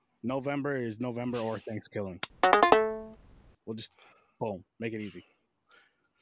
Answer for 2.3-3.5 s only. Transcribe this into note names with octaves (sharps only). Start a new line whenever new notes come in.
F#3
G#3
F4
A3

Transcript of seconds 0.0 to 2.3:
November is november or thanksgiving.